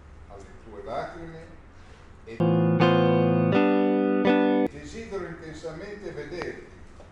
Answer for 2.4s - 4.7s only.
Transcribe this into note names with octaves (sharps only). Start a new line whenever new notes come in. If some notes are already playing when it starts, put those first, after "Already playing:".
Already playing: A2 E3 B3 F4 C5
A2 E3 B3 F4 C5
G3 B3 D4
G3 B3 D4